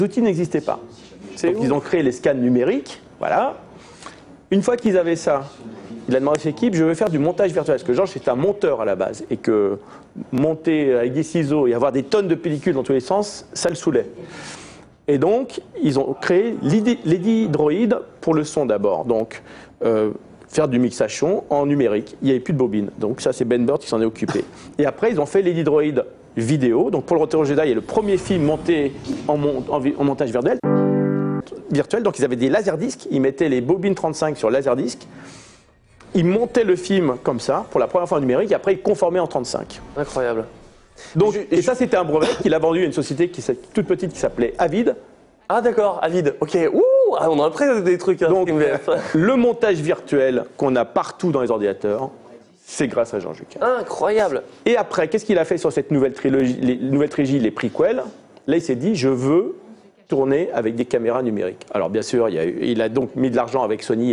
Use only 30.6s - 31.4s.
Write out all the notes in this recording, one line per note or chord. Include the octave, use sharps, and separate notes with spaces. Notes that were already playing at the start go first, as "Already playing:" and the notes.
D3 G3 B3 G4 B4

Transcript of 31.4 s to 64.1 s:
virtuel. Donc, ils avaient des laserdiscs. Ils mettaient les bobines 35 sur laserdisc. Ils montaient le film comme ça, pour la première fois en numérique, et après, ils conformaient en 35. Incroyable. Donc, et ça, c'était un brevet qu'il a vendu à une société qui, toute petite qui s'appelait Avid. Ah d'accord, Avid. Ok. Ouh, ah, on a après des trucs. Hein, Donc, le montage virtuel qu'on a partout dans les ordinateurs, c'est grâce à Jean Lucas. Incroyable. Et après, qu'est-ce qu'il a fait sur cette nouvelle trilogie, les nouvelle trilogie, les prequels? Là, il s'est dit, je veux tourner avec des caméras numériques. Alors, bien sûr, il, y a eu- il a donc mis de l'argent avec Sony